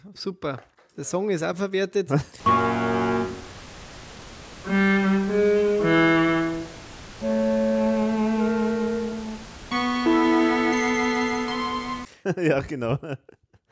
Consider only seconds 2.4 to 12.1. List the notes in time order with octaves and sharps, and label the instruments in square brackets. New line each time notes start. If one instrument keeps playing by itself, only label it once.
[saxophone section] F#2 [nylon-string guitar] A#2 [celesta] C#6
[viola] G3
G#3
E3
[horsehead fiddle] A3 [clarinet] C#5
[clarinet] A#4
[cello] B3 [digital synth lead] C#6
[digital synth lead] E4 [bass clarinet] A4
[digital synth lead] C7
C6